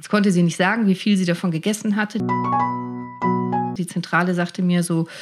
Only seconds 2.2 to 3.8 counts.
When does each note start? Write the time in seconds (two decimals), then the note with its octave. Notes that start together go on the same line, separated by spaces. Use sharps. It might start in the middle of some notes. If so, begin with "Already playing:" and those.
Already playing: B2 F#3
2.29 B5
2.44 C#6
2.52 G#5
2.60 B5
3.22 B2 F#3 B5
3.52 G#5